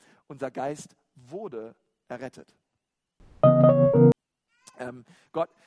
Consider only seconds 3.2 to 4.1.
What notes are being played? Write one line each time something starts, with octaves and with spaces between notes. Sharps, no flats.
C#3 E3 B3 D#5
D#5
C#5
C#3 E3 B3 A#4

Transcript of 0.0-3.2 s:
Unser Geist wurde errettet.